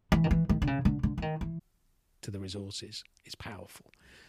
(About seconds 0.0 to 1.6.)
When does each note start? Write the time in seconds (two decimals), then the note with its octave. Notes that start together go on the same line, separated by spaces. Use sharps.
0.12 E3
0.24 D#3
0.31 E3
0.49 D#3
0.62 D3
0.67 C#3
0.85 D3
1.03 D3
1.18 E3
1.22 D#3
1.41 E3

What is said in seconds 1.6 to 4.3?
to the resources is powerful.